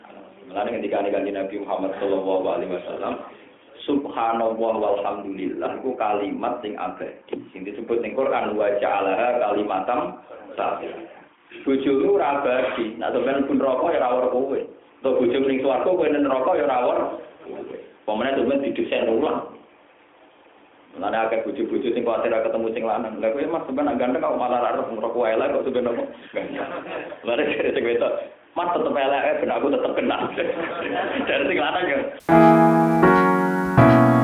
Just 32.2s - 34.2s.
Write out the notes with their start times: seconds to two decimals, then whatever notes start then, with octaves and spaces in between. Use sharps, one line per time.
32.29 E3 A#3 E4 G#4
33.02 F#3 C#4 F#4 A#4
33.77 B2 A#3 C#4 E4